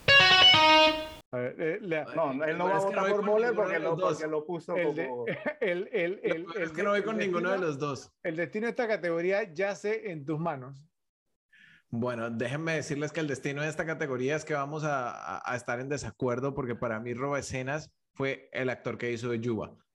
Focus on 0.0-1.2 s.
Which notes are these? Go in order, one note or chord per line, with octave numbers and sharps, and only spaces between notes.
C#5
F#4
F#4
F#5
D#4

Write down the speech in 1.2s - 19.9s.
A ver, eh, no, él no va a votar por Moller porque, lo, porque lo puso el como... el, el, el, es que no voy con ninguno de los dos. El destino de esta categoría yace en tus manos. Bueno, déjenme decirles que el destino de esta categoría es que vamos a, estar en desacuerdo porque para mí roba escenas fue el actor que hizo de Yuba,